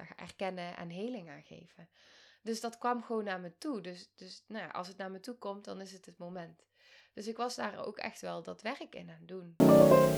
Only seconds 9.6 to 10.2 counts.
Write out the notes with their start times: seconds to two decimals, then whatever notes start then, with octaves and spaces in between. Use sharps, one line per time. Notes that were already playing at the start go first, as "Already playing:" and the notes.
Already playing: D#3 F#3 A3 C#4
9.68 D5
9.80 C#5
9.91 C5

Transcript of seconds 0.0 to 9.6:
daar erkennen en heling aan geven. Dus dat kwam gewoon naar me toe. Dus, dus nou ja, als het naar me toe komt, dan is het het moment. Dus ik was daar ook echt wel dat werk in aan doen.